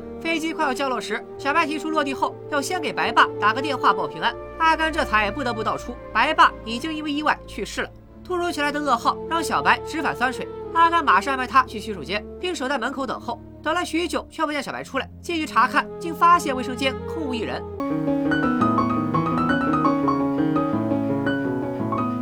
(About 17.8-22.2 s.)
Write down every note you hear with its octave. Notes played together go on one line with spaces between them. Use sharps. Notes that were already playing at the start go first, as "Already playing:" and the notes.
Already playing: C#4 C#6
D#3
C#4
D#3
F#6
B3 E6
A2 D#6
B3 C#6
D#6
D#3
E3 C#6
D#6
B3
E6
C#4 F#6
E6
D#3
D#6
C#4 C#6
C#3 C#6
C#4
D#3
C#4 D#6
A2
C#4
C#3
C#4 F#6
B2
C#4
A2
C#6
B3 D#6